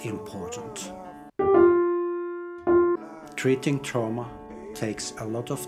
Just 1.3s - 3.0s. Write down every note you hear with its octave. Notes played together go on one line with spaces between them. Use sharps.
G4
F4
F4